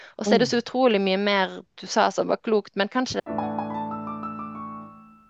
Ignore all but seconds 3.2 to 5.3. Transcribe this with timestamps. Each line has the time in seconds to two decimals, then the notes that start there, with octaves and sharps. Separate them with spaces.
3.26 A2 E3 A3 D4 E5
3.38 G#5
3.42 F#5
3.58 G#5
3.70 B5
3.74 A5
3.91 E6
4.07 D6
4.23 E6
4.39 D6
4.55 C#6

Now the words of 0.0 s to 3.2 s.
Og så er det så utrolig mye mer du sa som var klokt, men kanskje